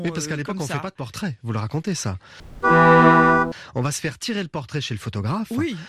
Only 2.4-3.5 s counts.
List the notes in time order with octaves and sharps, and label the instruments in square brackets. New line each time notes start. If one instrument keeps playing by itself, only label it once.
[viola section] E3 B3 [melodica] G4 B4